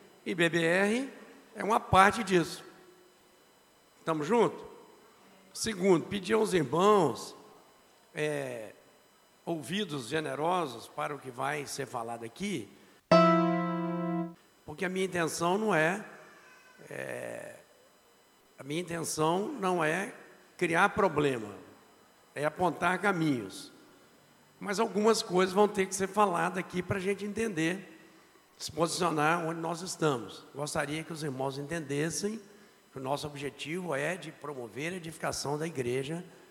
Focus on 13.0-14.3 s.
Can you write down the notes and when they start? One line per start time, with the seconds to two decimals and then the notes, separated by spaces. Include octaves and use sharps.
13.11 F3 E4 E5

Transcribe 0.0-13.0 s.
IBBR é uma parte disso. Estamos juntos? Segundo, pedir aos irmãos é, ouvidos generosos para o que vai ser falado aqui,